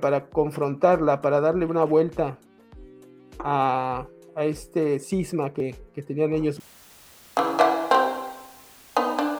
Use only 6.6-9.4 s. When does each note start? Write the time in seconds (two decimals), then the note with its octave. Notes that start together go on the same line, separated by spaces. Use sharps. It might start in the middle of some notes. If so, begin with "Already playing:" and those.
7.37 C#3 E3
7.59 E3 E5 F#5
7.91 C4 G4
8.97 B3 D#4
9.19 D4